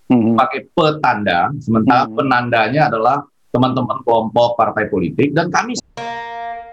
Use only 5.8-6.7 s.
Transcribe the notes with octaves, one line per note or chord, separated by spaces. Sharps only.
A#3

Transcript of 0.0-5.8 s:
Pakai petanda, sementara hmm. penandanya adalah teman-teman kelompok partai politik dan kami hmm.